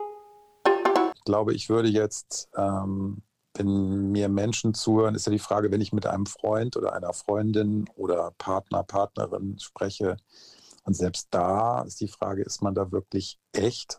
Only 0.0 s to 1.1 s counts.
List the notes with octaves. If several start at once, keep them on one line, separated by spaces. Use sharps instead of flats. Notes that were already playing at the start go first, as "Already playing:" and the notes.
Already playing: G#4
F4 G4
F4 G4
E4 F#4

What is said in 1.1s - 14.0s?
Ich glaube, ich würde jetzt, ähm, wenn mir Menschen zuhören, ist ja die Frage, wenn ich mit einem Freund oder einer Freundin oder Partner, Partnerin spreche, und selbst da ist die Frage, ist man da wirklich echt?